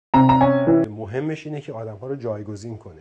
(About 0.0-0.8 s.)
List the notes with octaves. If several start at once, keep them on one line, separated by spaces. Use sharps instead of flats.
C3 A#5
A#5
C#4 G#5
E3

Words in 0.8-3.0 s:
مهمش اینه که آدم ها رو جایگزین کنه.